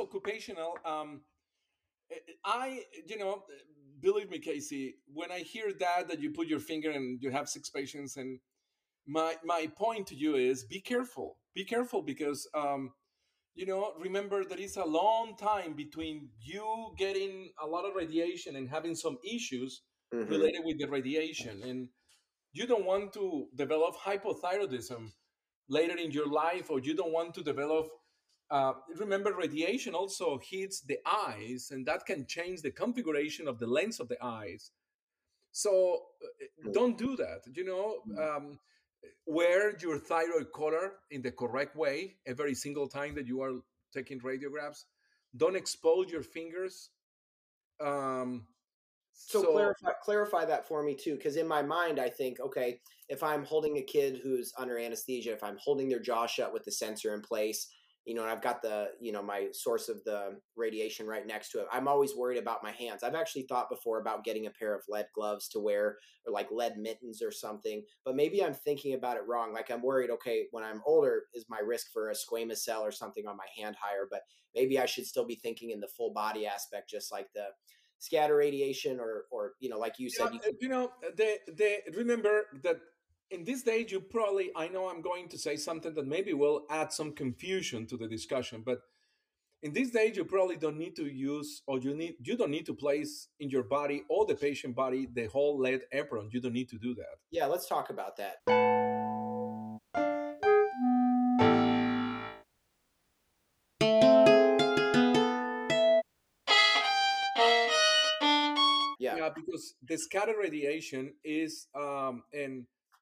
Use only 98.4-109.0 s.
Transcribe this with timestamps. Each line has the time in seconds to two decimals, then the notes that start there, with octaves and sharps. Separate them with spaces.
98.47 A2 B4 F#5 A5
99.94 D4 F5
100.43 G#4 G5
100.76 B3
101.39 A1 G4 A4
103.81 A3
104.02 C4
104.26 G#4
104.59 F5
104.77 G#4
104.94 B3
105.14 A4
105.70 E5
106.47 G#4 E5
106.82 G5
107.35 A#3 E5
107.68 D#5 F#6
108.20 D4
108.56 C#6